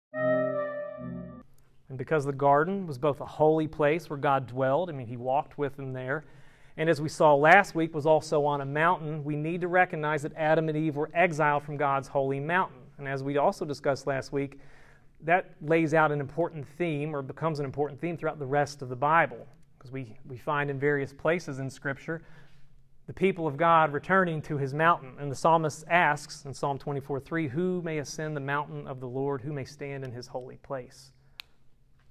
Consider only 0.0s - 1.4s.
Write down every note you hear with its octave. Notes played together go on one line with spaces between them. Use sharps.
C3 F3 C4 D#5
D5
D5
D2 C3 F3 B3